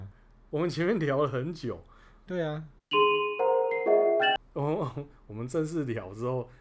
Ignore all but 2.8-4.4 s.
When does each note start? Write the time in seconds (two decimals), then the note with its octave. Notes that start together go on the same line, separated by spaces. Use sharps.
2.91 G#4 C6 D#7 F7 F#7
3.39 A#4 C5 F#5 A#5
3.71 C7
3.86 F4 G#4 D#5 E5 F#5
4.20 G5 F6 G6 A6 E7 F#7